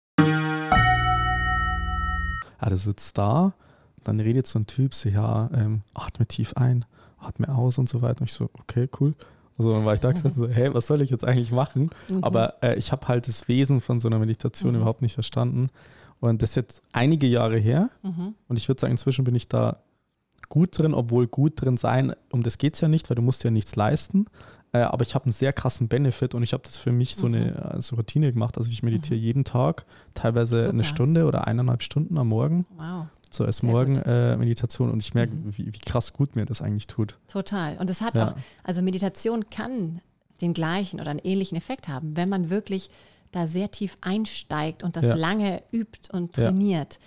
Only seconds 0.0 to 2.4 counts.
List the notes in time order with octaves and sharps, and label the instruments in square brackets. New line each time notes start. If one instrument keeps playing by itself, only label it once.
[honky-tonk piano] D#3
[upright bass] D#1 A#1 [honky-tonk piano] F#5 [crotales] E6 A#6